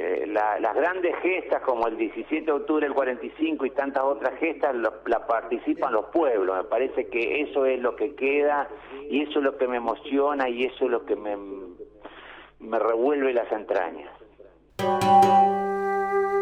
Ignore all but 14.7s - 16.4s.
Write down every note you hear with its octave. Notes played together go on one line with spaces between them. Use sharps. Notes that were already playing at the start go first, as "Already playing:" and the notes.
G3 F#4
G3
G3
G4